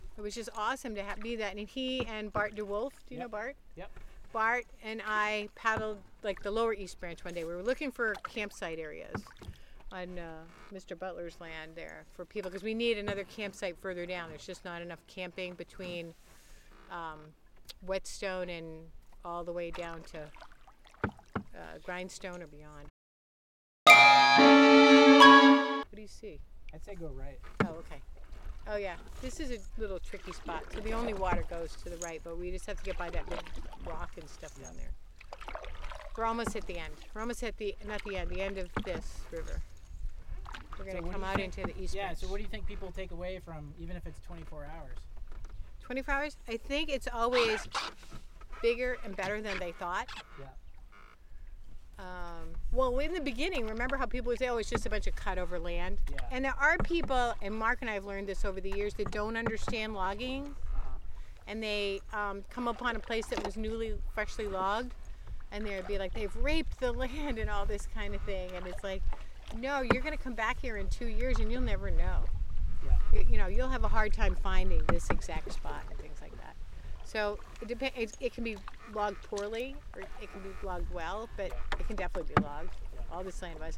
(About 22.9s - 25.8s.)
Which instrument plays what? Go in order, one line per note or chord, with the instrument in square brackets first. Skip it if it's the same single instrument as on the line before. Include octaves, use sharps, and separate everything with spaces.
[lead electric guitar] F5 G#5 [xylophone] D#6 C7 D7
[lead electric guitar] C#4 [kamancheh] A4 D5
[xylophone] B5 C#6 G#6